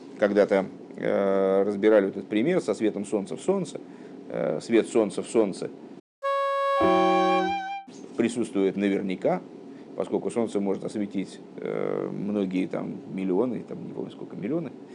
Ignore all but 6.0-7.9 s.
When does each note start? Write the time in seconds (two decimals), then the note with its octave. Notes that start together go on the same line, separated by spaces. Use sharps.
6.24 C#5
6.80 F#3 E4 G5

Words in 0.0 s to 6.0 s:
когда-то э, разбирали этот пример со светом солнца в солнце, свет солнца в солнце